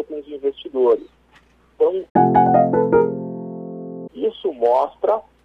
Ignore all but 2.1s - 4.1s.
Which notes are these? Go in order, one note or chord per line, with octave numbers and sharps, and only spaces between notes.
C3 F3 A3 C4 F#5 G#5
F#5 G#5
F#5
D#5 F5
A4 B4
G#4 A#4